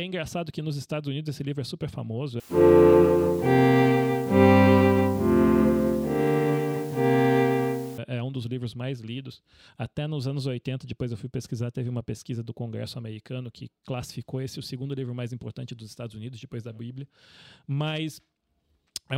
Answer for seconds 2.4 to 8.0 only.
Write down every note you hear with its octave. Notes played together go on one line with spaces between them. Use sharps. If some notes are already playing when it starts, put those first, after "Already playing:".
F2 D3 F3
C3 A#3 G4
G2 G3 C4 G4
D2 C3 F3
D3 A#3 G4
C3 A#3 G4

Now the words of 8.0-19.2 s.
é, é um dos livros mais lidos. Até nos anos 80, depois eu fui pesquisar, teve uma pesquisa do Congresso americano que classificou esse o segundo livro mais importante dos Estados Unidos, depois da Bíblia. Mas é